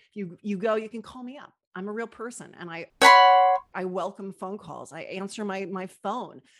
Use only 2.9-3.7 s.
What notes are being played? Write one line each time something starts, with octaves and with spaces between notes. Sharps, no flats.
C#5 F#5 B5 C6